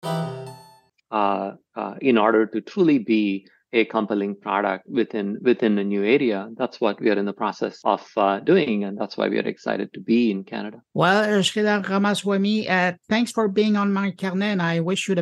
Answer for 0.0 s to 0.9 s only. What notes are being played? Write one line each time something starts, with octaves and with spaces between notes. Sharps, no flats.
E3 F3 D#4 E4 G4 B4
C3
A5